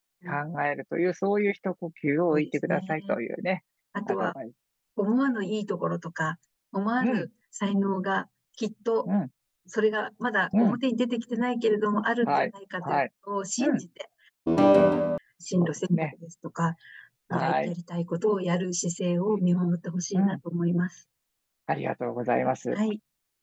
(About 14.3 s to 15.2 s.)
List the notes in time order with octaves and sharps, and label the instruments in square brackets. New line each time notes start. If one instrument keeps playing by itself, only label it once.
[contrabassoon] E2
[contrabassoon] G2 [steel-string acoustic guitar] G3
[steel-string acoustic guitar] E2 [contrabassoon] G2
[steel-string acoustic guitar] E2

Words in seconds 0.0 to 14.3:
考えるという、そういう一呼吸を置いてくださいというね。あとは、思わぬいいところとか、思わぬ才能がきっと、それがまだ表に出てきてないけれども、あるんじゃないかということを信じて、